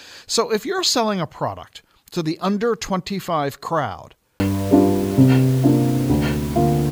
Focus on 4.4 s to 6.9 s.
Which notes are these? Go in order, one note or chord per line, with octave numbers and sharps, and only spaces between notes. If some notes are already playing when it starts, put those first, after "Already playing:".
Already playing: G2
G3 D4 F4
C3
A#3 D4 F4
D2
D3 A#3 F4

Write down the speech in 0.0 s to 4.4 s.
So if you're selling a product to the under 25 crowd,